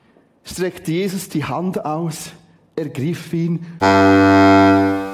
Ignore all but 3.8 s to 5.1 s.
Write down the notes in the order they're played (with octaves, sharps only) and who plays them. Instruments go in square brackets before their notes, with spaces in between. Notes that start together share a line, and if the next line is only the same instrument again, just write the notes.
[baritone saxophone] G2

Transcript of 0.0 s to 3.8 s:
streckte Jesus die Hand aus, ergriff ihn